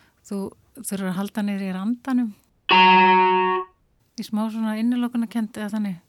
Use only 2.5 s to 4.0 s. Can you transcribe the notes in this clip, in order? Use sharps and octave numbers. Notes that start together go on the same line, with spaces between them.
F#4 A#5